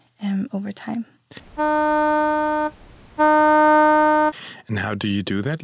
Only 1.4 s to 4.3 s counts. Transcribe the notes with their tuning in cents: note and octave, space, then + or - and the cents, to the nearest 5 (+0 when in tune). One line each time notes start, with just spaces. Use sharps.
D#4 -45
D#4 -35